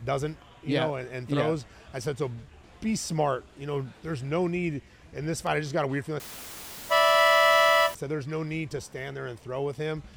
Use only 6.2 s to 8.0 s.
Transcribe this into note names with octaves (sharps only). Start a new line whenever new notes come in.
D5 E5 B5